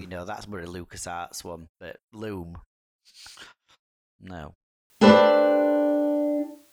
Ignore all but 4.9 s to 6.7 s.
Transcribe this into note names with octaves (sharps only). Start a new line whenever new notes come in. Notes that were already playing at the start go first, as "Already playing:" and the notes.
D4 G4 A4 B4 C5 D5